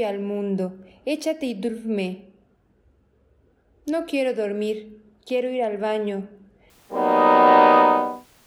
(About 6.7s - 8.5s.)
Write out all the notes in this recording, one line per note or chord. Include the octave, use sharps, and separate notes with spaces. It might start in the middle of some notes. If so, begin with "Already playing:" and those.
F#3 G3 A#3 B3 D#4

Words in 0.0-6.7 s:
al mundo, échate y duerme. No quiero dormir, quiero ir al baño.